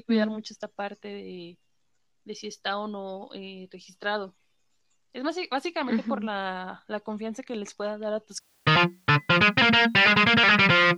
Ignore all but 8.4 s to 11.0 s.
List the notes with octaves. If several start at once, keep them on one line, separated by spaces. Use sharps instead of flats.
D#3
F3
D3
F3
G#3
C4
A#3
A#3
G3
G#3
G#3
A#3
A#3
G3
G#3
G3
F3